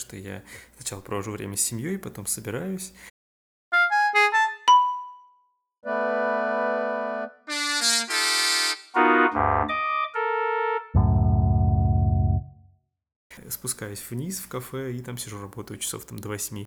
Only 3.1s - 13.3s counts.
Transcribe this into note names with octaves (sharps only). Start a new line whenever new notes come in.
F5
G#5
G#4
A5
B5
A3 B3 B4 D5
D4
A#3
D#4 F4 G4 A4
B3 D#4 F4 F#4 A#4
D2 G2
D#5 D6
A4 A#4
C#2 F#2 A2